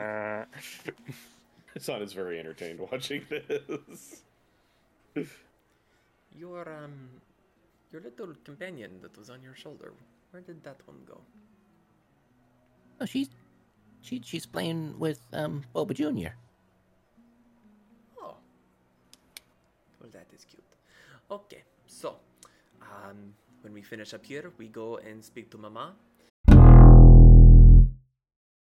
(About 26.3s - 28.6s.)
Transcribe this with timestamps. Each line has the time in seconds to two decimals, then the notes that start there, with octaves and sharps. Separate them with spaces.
26.48 E1 D4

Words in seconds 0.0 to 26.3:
Zan is very entertained watching this. Your um, your little companion that was on your shoulder. Where did that one go? Oh, she's she she's playing with um Boba Junior. Oh. Well, that is cute. Okay, so um, when we finish up here, we go and speak to Mama,